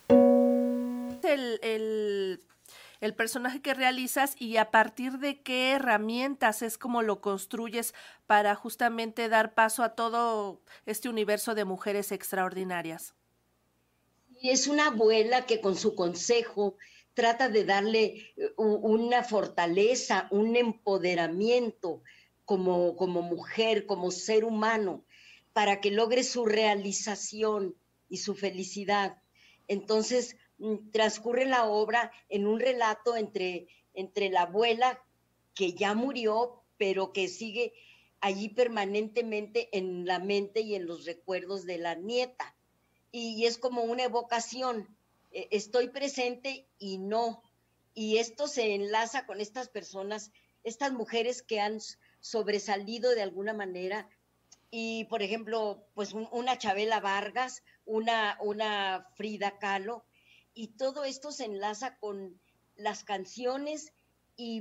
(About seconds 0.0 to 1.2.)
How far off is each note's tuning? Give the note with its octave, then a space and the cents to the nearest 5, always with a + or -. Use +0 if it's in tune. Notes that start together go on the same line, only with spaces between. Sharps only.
B3 -15 C#5 +0